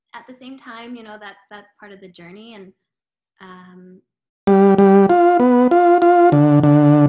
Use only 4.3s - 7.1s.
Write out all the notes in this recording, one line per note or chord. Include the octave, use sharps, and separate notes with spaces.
G3
G3
F4
B3
F4
F4
D3
D3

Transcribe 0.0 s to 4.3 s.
at the same time you know that that's part of the journey and um,